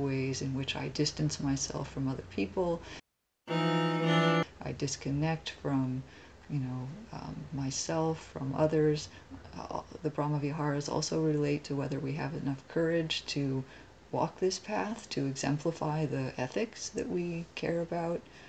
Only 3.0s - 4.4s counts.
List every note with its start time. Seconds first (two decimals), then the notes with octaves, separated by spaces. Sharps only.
3.47 E3 F3 D#4
4.02 E3 F3 D4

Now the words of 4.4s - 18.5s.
I disconnect from, you know, um, myself from others. Uh, the Brahma Viharas also relate to whether we have enough courage to walk this path, to exemplify the ethics that we care about.